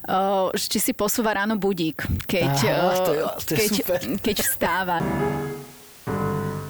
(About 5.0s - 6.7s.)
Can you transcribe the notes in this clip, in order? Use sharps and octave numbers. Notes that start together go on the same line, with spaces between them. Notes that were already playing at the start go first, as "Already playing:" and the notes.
Already playing: E1 D2 C#3 E3 G3
G#4
G#1 G2 D3